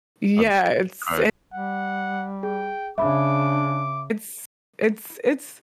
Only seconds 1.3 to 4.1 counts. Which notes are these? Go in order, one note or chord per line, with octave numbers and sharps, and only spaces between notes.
G3 F#5
G#4 G5
C#3 D4 E5 B5 D6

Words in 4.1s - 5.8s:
it's it's it's